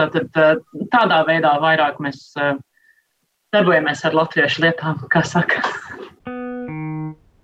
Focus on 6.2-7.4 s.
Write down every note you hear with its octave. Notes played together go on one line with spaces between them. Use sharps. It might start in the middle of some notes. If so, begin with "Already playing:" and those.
B3
D#3